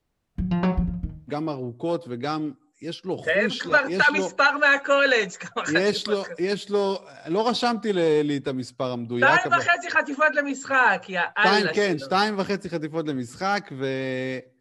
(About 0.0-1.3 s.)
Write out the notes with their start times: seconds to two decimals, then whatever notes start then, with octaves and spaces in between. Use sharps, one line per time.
0.38 F#3
0.51 F3
0.63 F#3
0.77 F#3
0.87 F3
1.03 D#3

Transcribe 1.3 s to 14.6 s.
גם ארוכות וגם יש לו חוש... תן כבר את המספר מהקולג', כמה יש לו, יש לו, לא רשמתי לי את המספר המדויק. שתיים וחצי חטיפות למשחק, יא אללה כן, שתיים וחצי חטיפות למשחק,